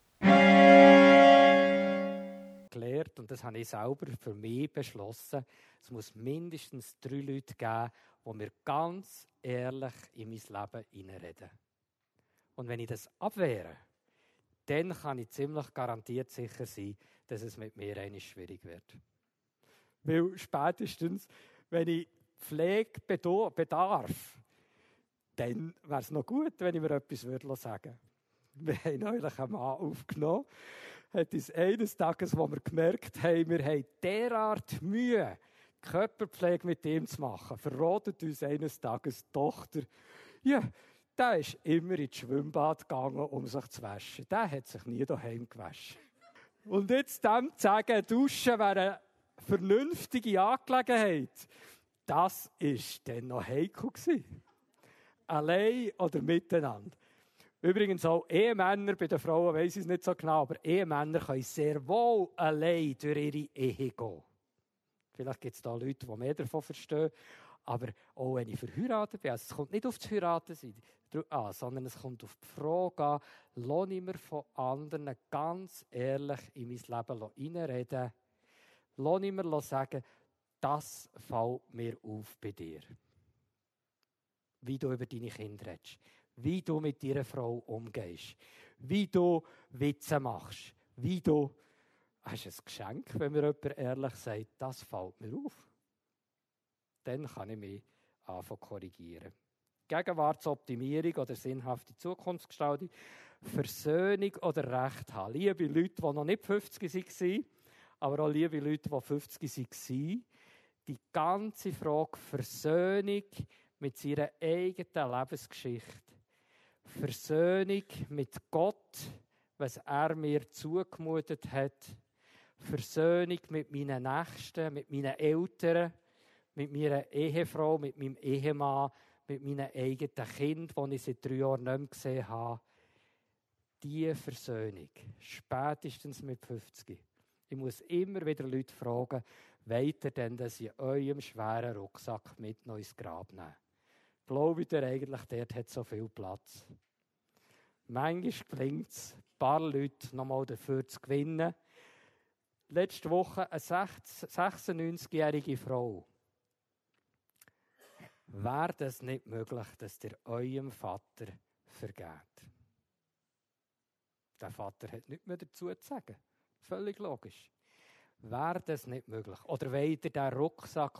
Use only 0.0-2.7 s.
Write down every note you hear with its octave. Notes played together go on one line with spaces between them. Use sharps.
G3 C#4 F5